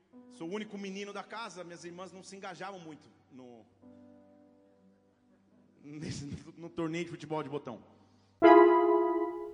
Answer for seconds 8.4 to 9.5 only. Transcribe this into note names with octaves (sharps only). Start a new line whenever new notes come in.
E4 F4 G#4 B5